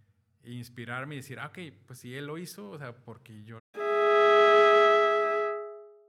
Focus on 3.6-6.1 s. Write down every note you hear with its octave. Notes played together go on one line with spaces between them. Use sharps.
G#4 E5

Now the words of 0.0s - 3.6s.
E inspirarme y decir, ah, ok, pues si él lo hizo, o sea, porque yo